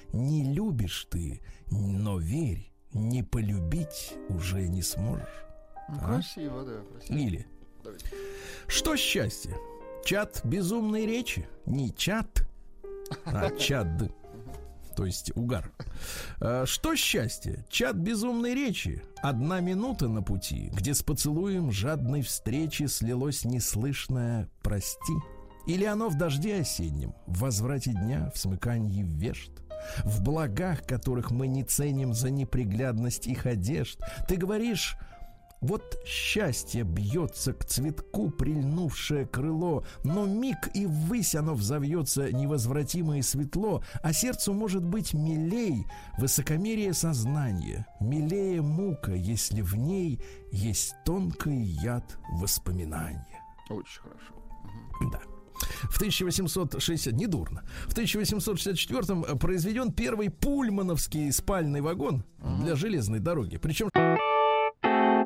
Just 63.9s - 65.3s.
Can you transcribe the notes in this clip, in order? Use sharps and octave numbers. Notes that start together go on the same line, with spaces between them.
E3 F#4
A4 D5
A3 C4 F#4 G#4 A4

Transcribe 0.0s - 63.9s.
не любишь ты, но верь, не полюбить уже не сможешь. Ну, А? Красиво, да, красиво. Или Давайте. что счастье? Чат безумной речи? Не чат, а чад. То есть угар. А, Что счастье? Чат безумной речи. Одна минута на пути, где с поцелуем жадной встречи слилось неслышное «прости». Или оно в дожде осеннем, в возврате дня, в смыкании вешт, в благах, которых мы не ценим за неприглядность их одежд. Ты говоришь, вот счастье бьется к цветку прильнувшее крыло, но миг и ввысь оно взовьется невозвратимо и светло, а сердцу может быть милей высокомерие сознания, милее мука, если в ней есть тонкий яд воспоминания. Очень хорошо. Да. В 1860... Недурно. В 1864-м произведен первый пульмановский спальный вагон для железной дороги. Причем,